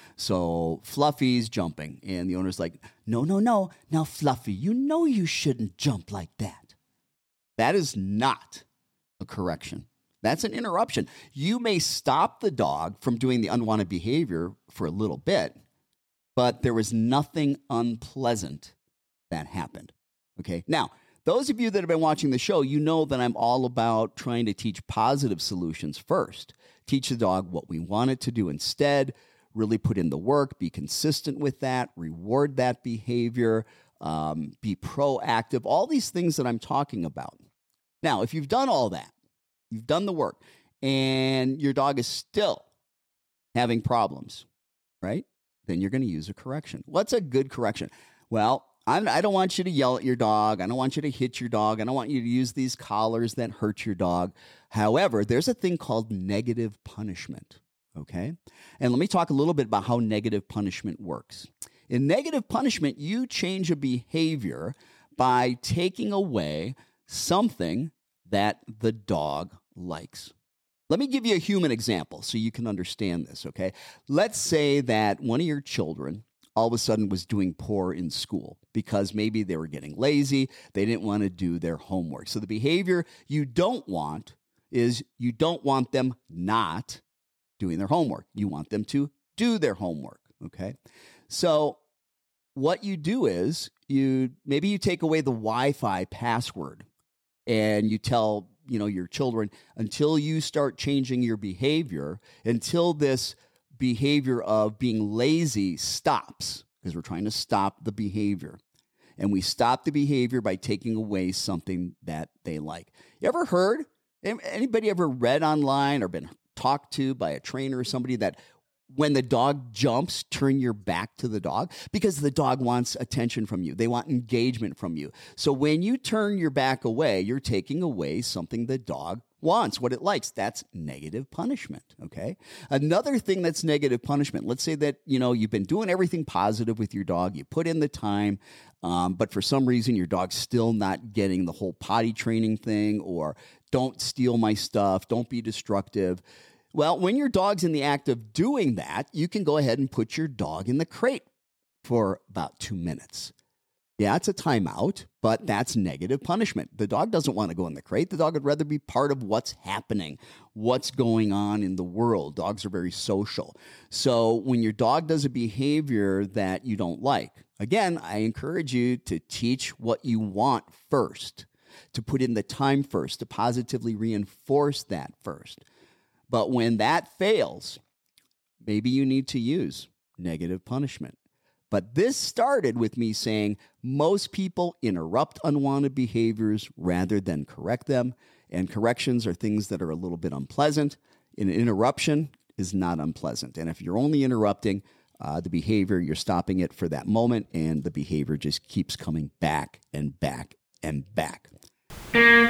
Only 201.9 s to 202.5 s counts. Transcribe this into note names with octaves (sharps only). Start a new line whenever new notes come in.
A#3